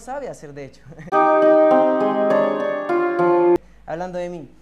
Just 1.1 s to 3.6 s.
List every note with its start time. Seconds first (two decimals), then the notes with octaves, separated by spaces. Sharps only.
1.12 D#4 G4
1.42 D#4
1.71 C4
2.00 G#3
2.30 D4 C#5
2.60 D4
2.89 F4
3.19 F3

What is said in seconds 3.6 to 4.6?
hablando de mí.